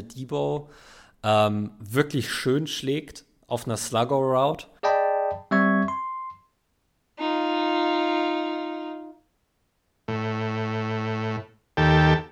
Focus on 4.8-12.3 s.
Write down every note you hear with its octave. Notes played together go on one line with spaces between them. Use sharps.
G#4 D5 D#5 G5 A5 B5
G3 C4 E5 C#6 G#6
C6
D#4 F4
A2
D#2 G4 A4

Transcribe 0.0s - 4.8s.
Debo, ähm, wirklich schön schlägt auf einer Sluggo-Route.